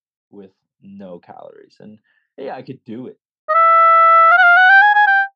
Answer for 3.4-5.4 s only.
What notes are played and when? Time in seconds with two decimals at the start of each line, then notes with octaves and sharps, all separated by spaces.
3.49 D#5
3.55 E5
4.31 F5
4.38 F#5
4.43 F5
4.57 F#5
4.70 G5
4.82 G#5
4.95 G#5
5.07 G5